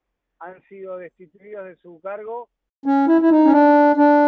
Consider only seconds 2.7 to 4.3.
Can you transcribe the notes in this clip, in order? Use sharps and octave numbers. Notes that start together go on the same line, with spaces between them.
C#4
E4
E4
D#4
C#4
D4
D4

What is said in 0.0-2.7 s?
han sido destituidos de su cargo